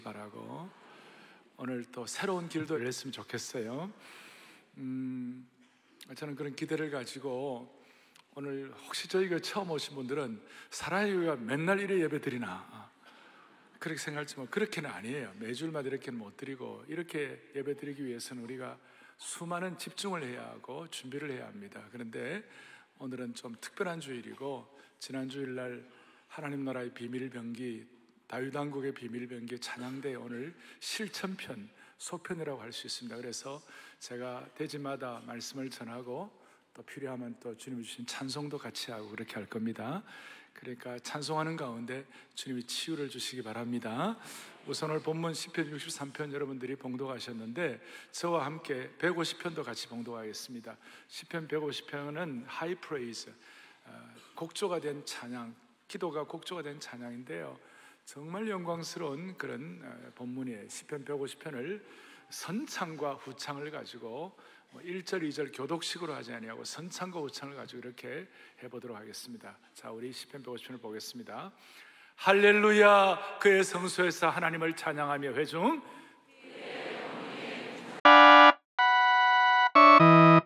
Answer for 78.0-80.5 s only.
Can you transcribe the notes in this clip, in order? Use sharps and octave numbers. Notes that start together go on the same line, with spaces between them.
D4 D5 F5 F#5 G#5 B5
F#5 B5
D4 C#5 E5 C#6
E3 D#5